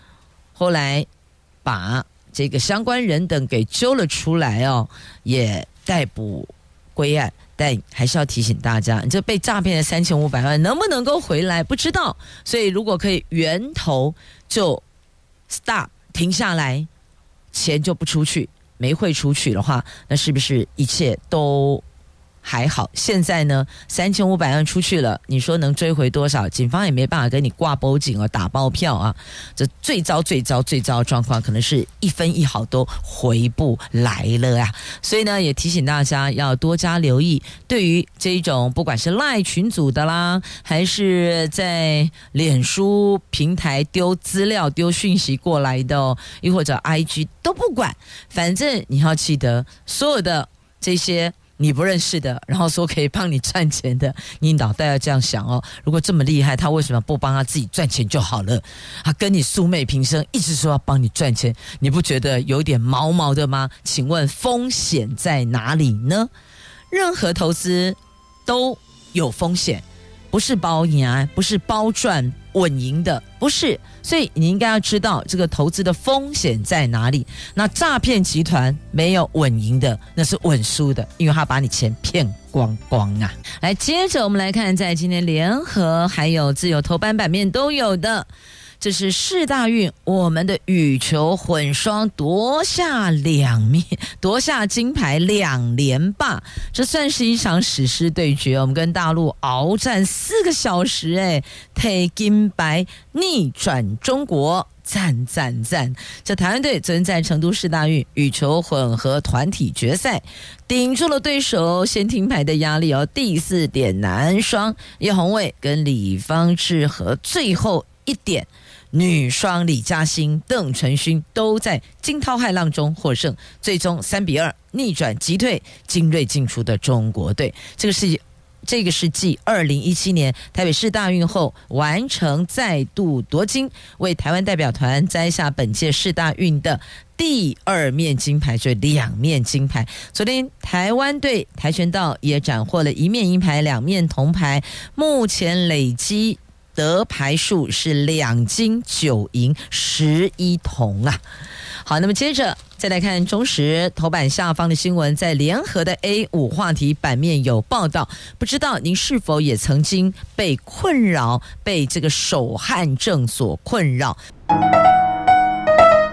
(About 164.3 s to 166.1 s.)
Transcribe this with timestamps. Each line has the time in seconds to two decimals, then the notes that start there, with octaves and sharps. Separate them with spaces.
164.49 G#2 E3 G#5
164.62 F#5
164.73 E5
164.85 F#5
165.27 F#5
165.67 D#5
165.78 E5
165.91 D#5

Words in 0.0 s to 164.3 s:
后来把。这个相关人等给揪了出来哦，也逮捕归案，但还是要提醒大家，你这被诈骗的三千五百万能不能够回来？不知道。所以如果可以源头就 stop 停下来，钱就不出去，没汇出去的话，那是不是一切都还好，现在呢，三千五百万出去了，你说能追回多少？警方也没办法给你挂保警啊，打包票啊。这最糟、最糟、最糟的状况，可能是一分一毫都回不来了呀。所以呢，也提醒大家要多加留意，对于这种不管是赖群组的啦，还是在脸书平台丢资料、丢讯息过来的，哦，又或者 IG 都不管，反正你要记得所有的这些。你不认识的，然后说可以帮你赚钱的，你脑袋要这样想哦。如果这么厉害，他为什么不帮他自己赚钱就好了？他跟你素昧平生，一直说要帮你赚钱，你不觉得有点毛毛的吗？请问风险在哪里呢？任何投资都有风险。不是包赢，不是包赚稳赢的，不是。所以你应该要知道这个投资的风险在哪里。那诈骗集团没有稳赢的，那是稳输的，因为他把你钱骗光光啊。来，接着我们来看，在今天联合还有自由头版版面都有的。这是世大运，我们的羽球混双夺下两面，夺下金牌两连霸，这算是一场史诗对决。我们跟大陆鏖战四个小时，哎，退金牌逆转中国，赞赞赞！这台湾队昨天在成都市大运羽球混合团体决赛，顶住了对手先听牌的压力哦。第四点男双叶红卫跟李方志和最后一点。女双李嘉欣、邓淳勋都在惊涛骇浪中获胜，最终三比二逆转击退精锐进出的中国队。这个是这个是继二零一七年台北市大运后完成再度夺金，为台湾代表团摘下本届世大运的第二面金牌，就两面金牌。昨天台湾队跆拳道也斩获了一面银牌、两面铜牌，目前累积。得牌数是两金九银十一铜啊！好，那么接着再来看中时头版下方的新闻，在联合的 A 五话题版面有报道，不知道您是否也曾经被困扰，被这个手汗症所困扰？